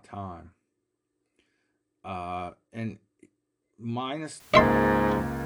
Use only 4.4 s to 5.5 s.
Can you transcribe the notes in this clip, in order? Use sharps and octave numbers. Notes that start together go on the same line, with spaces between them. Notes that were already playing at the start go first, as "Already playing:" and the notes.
C#2 G#2 A#3 D#5 E5 C6 A6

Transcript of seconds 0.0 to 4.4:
time. Uh, and minus